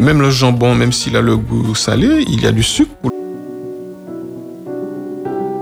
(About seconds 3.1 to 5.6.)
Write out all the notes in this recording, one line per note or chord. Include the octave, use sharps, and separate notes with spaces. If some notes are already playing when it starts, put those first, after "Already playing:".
Already playing: D4 F#4
F#3
B2
B2
B2
F#3
F#3
B2 E4
B2
B2
F#3
C3 D4 F#4
G3
C3
G3
C3 E4 G4
G3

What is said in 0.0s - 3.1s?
Même le jambon, même s'il a le goût salé, il y a du sucre pour